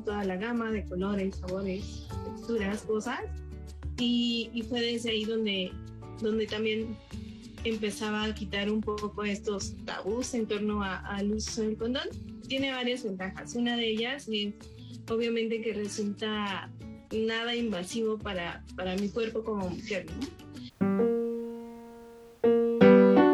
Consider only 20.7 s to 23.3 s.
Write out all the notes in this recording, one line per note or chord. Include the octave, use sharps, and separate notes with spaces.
G3
A#3
A#3
G3 B3
D4 F#4